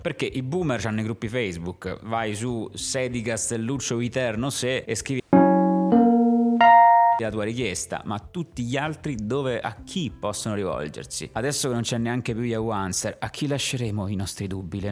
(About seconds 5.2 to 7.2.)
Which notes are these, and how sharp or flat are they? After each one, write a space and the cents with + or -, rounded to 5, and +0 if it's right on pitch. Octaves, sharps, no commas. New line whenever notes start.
F#3 +0 C#4 +0 E4 -35
A#3 +20 A#4 -35
F5 +0 A#5 +0